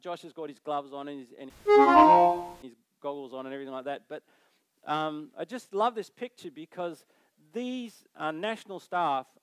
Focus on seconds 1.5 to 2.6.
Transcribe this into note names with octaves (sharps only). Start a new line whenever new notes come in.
G#4
C#4
F4
D#4
F3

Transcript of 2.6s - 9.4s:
his goggles on and everything like that, but um, I just love this picture because these uh, national staff